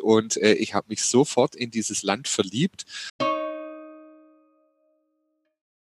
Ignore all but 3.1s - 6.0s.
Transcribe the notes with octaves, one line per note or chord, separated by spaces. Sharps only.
D#4 C#5